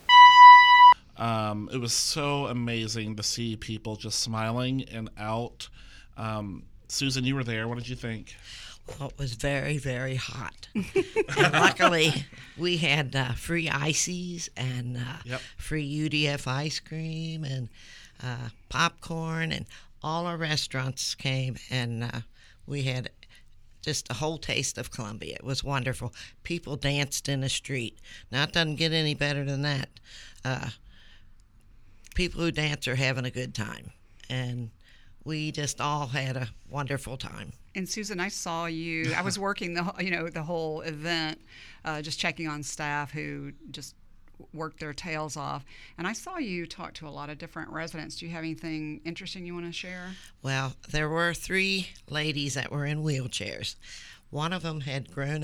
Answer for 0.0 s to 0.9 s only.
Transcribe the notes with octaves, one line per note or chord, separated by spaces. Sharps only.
B5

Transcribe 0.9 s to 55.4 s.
Um, it was so amazing to see people just smiling and out. Um, Susan, you were there. What did you think? Well, it was very, very hot. and luckily, we had uh, free ices and uh, Yep. free UDF ice cream and uh, popcorn, and all our restaurants came, and uh, we had just a whole taste of Columbia. It was wonderful. People danced in the street. Now, it doesn't get any better than that. Uh, people who dance are having a good time, and we just all had a wonderful time. And Susan, I saw you. I was working the whole- you know the whole event, uh, just checking on staff who just worked their tails off. And I saw you talk to a lot of different residents. Do you have anything interesting you want to share? Well, there were three ladies that were in wheelchairs. One of them had grown